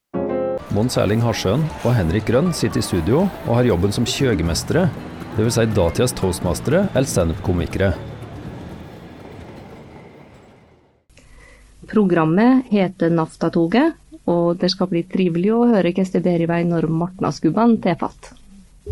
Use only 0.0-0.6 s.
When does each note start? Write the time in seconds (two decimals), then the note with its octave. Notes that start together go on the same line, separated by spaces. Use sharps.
0.13 F2 C3 F3 G#3 C#4
0.29 C4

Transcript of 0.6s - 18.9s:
Mons Erling Harsjøen og Henrik Grønn sitter i studio og har jobben som kjøgemestere, dvs. Si datidas toastmastere eller standup-komikere. Programmet heter Naftatoget, og det skal bli trivelig å høre hvordan det bærer i vei når martnadsgubbene tar fatt.